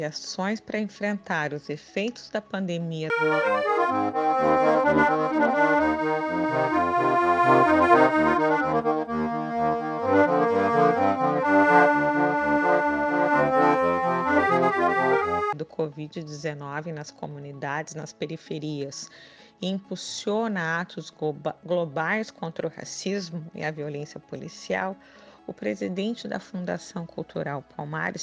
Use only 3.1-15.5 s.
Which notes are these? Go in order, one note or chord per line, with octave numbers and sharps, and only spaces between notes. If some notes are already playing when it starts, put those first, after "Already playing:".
Already playing: A#4
D#3
D5
G#2 C5
D5
D#3 G#4
F4
G#2 C4
D#3 C4
D#2
D#3
A#3
C4
D#2 D4
D4
D#3 C4
C4
D#2 D#4
D4
C4
D#3 D4
D#2 D#4
D#3
F2
C3 D#3
F2 F4
C3 D#3
F2
C3 D#3
F2 D#4
F4
C3 D#3 D#4
D#2
F4
D#3 D#4
D4
D#2 C4
A#3
D#3 A#3
A#3
D#2 A#3
D#3
D#2
D#3
G2 C4
D4
D3 F3 C4
A#3
G2
D3 F3
G2 C4
D3 F3
C4
G2 D4
D3 F3
D2
D3 F3
D2
D3 F3
D2
D3 F3
D2 C4
D3 F3
F2
C3 F3
F2 D4
G4
C3 F3 G#4
G#4
F2 G4
F4
G4
C3 F3
A#4
F2 G#4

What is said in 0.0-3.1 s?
ações para enfrentar os efeitos da pandemia